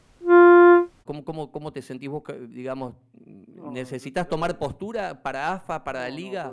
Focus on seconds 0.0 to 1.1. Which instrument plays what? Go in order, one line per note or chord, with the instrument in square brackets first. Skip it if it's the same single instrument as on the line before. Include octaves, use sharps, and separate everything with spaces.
[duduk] F4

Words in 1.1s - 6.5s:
¿Cómo, cómo, cómo te sentís vos, digamos, necesitas tomar postura para AFA, para la Liga?